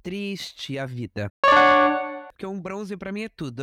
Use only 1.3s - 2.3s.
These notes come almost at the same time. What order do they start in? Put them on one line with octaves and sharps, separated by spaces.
C#5 D5 D4 F#5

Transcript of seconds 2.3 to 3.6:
Porque um bronze para mim é tudo.